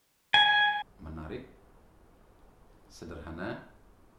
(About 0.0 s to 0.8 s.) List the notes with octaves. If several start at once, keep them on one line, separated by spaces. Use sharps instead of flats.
G#5